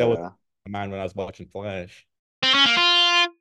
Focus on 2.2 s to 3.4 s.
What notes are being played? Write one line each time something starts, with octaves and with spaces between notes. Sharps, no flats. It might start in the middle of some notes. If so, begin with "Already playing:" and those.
C4
C#4
A#3
F4